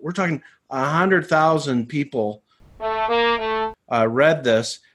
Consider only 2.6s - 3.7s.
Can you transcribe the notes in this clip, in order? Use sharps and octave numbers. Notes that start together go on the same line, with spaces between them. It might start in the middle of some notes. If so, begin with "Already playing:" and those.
A3
A#3
A3